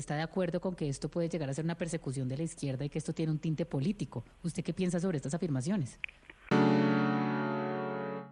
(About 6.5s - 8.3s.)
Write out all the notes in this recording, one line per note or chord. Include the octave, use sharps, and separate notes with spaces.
C#3 F#3 A3 D4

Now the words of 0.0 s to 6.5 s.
está de acuerdo con que esto puede llegar a ser una persecución de la izquierda y que esto tiene un tinte político. ¿Usted qué piensa sobre estas afirmaciones?